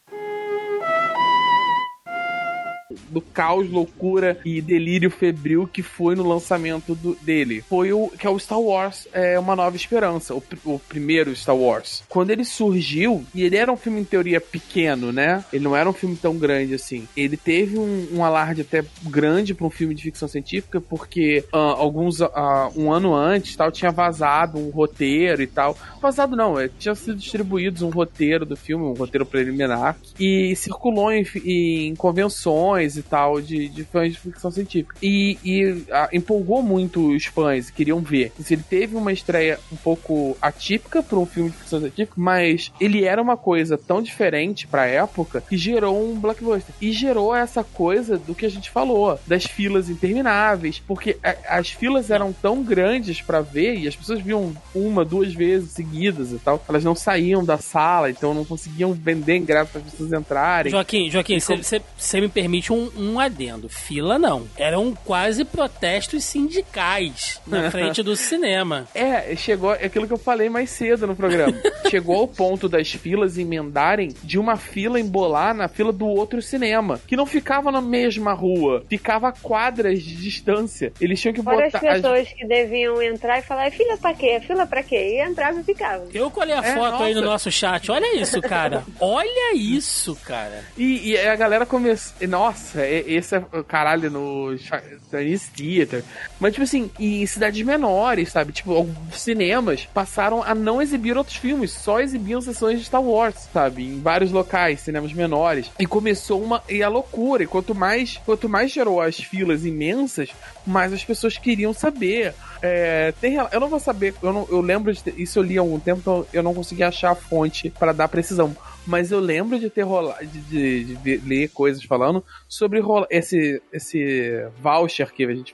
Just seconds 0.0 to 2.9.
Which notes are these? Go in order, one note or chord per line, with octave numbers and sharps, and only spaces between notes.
G#4
E5
B5
F5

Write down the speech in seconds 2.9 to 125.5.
do caos, loucura e delírio febril que foi no lançamento do- dele. Foi o que é o Star Wars, é uma nova esperança, o, o primeiro Star Wars. Quando ele surgiu e ele era um filme em teoria pequeno, né? Ele não era um filme tão grande assim. Ele teve um, um alarde até grande para um filme de ficção científica porque ah, alguns ah, um ano antes tal tinha vazado um roteiro e tal. Vazado não, é, tinha sido distribuídos um roteiro do filme, um roteiro preliminar e circulou em, em convenções e tal de, de fãs de ficção científica e, e, ah, empolgou muito os fãs, queriam ver. Assim, ele teve uma estreia um pouco atípica para um filme de ficção científica, mas ele era uma coisa tão diferente para época que gerou um blockbuster e gerou essa coisa do que a gente falou, das filas intermináveis, porque a- as filas eram tão grandes para ver e as pessoas viam uma, duas vezes seguidas e tal, elas não saíam da sala, então não conseguiam vender ingresso para as pessoas entrarem. Joaquim, Joaquim, E como- você me permite um, um adendo. Fila não. Eram quase protestos sindicais na frente do cinema. É, chegou é aquilo que eu falei mais cedo no programa. chegou ao ponto das filas emendarem de uma fila embolar na fila do outro cinema, que não ficava na mesma rua, ficava a quadras de distância. Eles tinham que Fora as botar as- pessoas que deviam entrar e falar, "É fila pra quê? Fila pra quê? E entrava e ficava. Eu colhei a É, foto aí no nossa. nosso chat. Olha isso, cara. Olha isso, cara. E, e a galera começou. Nossa, esse é o caralho no Chinese Theater. Mas, tipo assim, em cidades menores, sabe? Tipo, alguns cinemas passaram a não exibir outros filmes, só exibiam sessões de Star Wars, sabe? Em vários locais, cinemas menores. E começou uma. E a loucura. E quanto mais, quanto mais gerou as filas imensas, mais as pessoas queriam saber. É, tem, eu não vou saber, eu, não- eu lembro de isso eu li há algum tempo, então eu não consegui achar a fonte para dar precisão. Mas eu lembro de ter rolado, de, de- de ler coisas falando sobre rola- esse, esse voucher que a gente